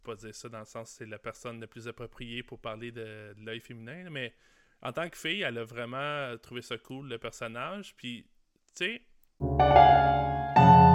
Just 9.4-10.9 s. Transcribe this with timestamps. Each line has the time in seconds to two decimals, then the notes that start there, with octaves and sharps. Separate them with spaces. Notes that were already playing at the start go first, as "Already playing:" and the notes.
Already playing: D2 C#3
9.60 D5 F#5
9.71 F#5
9.76 F5 G#5
10.56 F2 C#3 F#5 A5